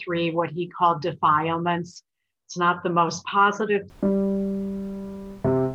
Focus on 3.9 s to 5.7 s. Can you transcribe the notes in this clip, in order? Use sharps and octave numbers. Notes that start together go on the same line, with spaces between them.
G3
C3